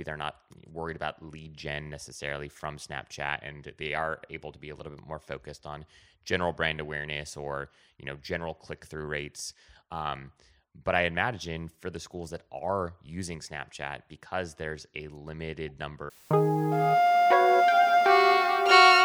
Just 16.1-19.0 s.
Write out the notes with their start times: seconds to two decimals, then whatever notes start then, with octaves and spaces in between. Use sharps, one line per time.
16.31 D#3 G#4
16.77 F5
17.30 F#4 B4 C#5
17.68 G5
18.06 F#4 G4
18.67 F#4 F6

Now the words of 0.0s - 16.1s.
they're not worried about lead gen necessarily from Snapchat and they are able to be a little bit more focused on general brand awareness or, you know, general click through rates. Um, but I imagine for the schools that are using Snapchat, because there's a limited number